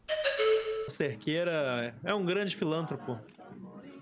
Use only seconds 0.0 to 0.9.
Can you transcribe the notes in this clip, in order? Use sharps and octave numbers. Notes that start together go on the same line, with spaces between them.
D#5
C#5
A4